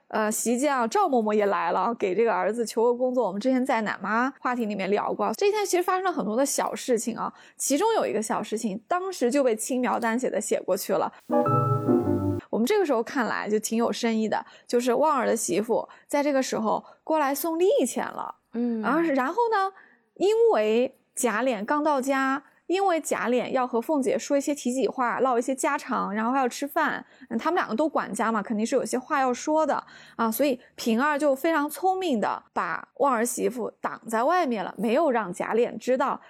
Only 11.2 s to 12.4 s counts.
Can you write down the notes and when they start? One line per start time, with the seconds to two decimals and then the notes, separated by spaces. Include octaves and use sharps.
11.30 B3 D#4 B4 D5 G#5
11.46 A#2 C#3 G#4 E6
11.86 B3 C4 D4 F4 F#4
12.03 G2 D4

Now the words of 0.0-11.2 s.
呃，席间啊，赵嬷嬷也来了，给这个儿子求个工作。我们之前在奶妈话题里面聊过，这一天其实发生了很多的小事情啊。其中有一个小事情，当时就被轻描淡写的写过去了。